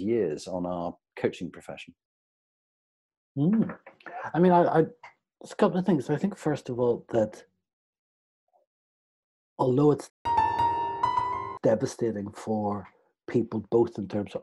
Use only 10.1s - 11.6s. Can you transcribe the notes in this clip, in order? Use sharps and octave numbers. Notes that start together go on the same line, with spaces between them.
A#5
A5
A#5
B5
B5
C6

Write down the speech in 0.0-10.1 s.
years on our coaching profession? Mm. I mean, I, I, there's a couple of things. I think, first of all, that although it's